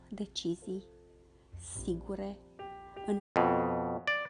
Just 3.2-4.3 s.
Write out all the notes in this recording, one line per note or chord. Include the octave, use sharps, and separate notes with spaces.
F2 B2
D5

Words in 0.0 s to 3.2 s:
decizii sigure, în